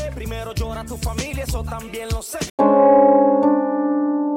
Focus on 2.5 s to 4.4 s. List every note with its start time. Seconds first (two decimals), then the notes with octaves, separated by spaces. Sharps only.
2.59 G#3 C#4 D4 C5
3.43 D4